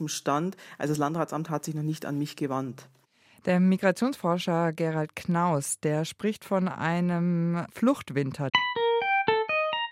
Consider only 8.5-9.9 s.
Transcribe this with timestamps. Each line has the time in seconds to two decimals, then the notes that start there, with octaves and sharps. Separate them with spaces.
8.55 B5
8.76 A#4
9.02 G5
9.28 A4
9.49 D#5
9.73 A#5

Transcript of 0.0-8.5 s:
dem Stand. Also das Landratsamt hat sich noch nicht an mich gewandt. Der Migrationsforscher Gerald Knaus, der spricht von einem Fluchtwinter,